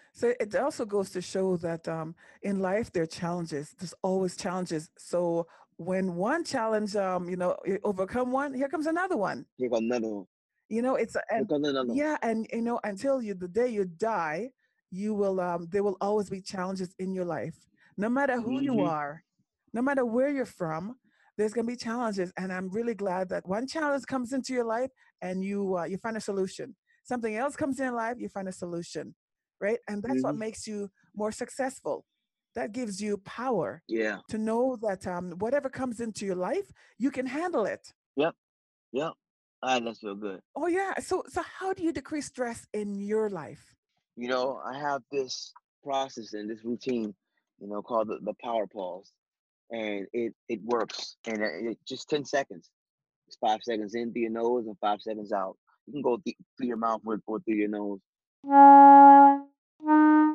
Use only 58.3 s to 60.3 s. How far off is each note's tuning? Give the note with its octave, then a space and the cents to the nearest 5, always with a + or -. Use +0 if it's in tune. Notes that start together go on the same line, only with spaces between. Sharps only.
C#4 +15
D#4 -30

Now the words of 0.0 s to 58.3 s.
So it also goes to show that um, in life there are challenges. There's always challenges. So when one challenge, um, you know, you overcome one, here comes another one. Here goes another one. You know, it's and yeah, and you know, until you the day you die, you will um, there will always be challenges in your life, no matter who you Mhm. are, no matter where you're from. There's gonna be challenges, and I'm really glad that one challenge comes into your life and you uh, you find a solution. Something else comes in life, you find a solution, right? And that's what Mhm. makes you more successful. That gives you power Yeah. to know that um, whatever comes into your life, you can handle it. Yep. Yep. Ah, that feel good. Oh yeah. So so how do you decrease stress in your life? you know, I have this process and this routine, you know, called the, the power pause, and it it works. And it, it just ten seconds. It's five seconds in through your nose and five seconds out. You can go th- through your mouth or, or through your nose.